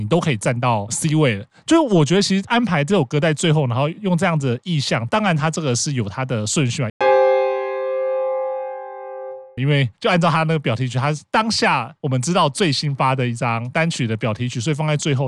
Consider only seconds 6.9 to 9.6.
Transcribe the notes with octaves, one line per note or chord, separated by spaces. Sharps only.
G4 C5 G#5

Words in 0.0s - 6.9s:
你都可以站到 C 位的。就是我觉得，其实安排这首歌在最后，然后用这样子的意象，当然它这个是有它的顺序嘛。